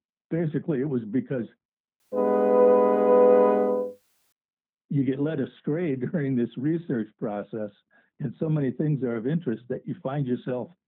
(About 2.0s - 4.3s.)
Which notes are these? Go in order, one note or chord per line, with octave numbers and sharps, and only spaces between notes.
G2 G#3 B3 B4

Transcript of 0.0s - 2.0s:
basically, it was because